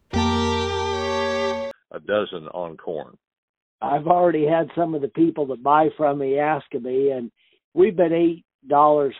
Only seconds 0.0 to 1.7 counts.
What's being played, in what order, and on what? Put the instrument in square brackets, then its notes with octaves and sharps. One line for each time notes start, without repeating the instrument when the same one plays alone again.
[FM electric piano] F2 A#3 A5 [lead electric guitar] G4 [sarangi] A#4
[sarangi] C#5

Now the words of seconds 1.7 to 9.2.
a dozen on corn. I've already had some of the people that buy from me asking me, and we've been eight dollars